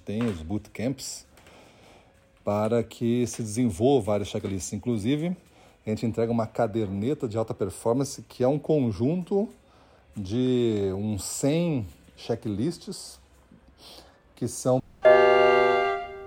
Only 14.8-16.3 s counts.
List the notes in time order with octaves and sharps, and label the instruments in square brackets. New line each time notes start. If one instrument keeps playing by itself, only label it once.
[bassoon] B2 [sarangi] G4 [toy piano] D#5 [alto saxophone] F5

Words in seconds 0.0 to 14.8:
tem, os bootcamps, para que se desenvolva vários checklists. Inclusive, a gente entrega uma caderneta de alta performance que é um conjunto de uns 100 checklists que são